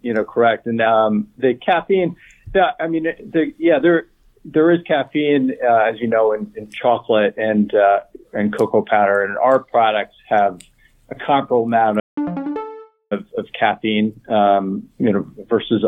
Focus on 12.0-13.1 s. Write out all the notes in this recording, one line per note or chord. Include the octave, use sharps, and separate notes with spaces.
D4
F3
C#4
D4
A4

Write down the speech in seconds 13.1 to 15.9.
of, of caffeine, um, you know, versus